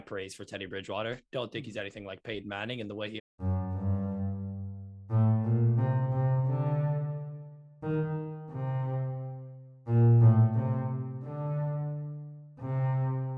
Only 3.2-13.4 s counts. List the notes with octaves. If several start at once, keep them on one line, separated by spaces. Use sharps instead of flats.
F#2
G2
A2
A#2
C3
C3
D3
D#3
C3
A#2
A2
C3
D3
C3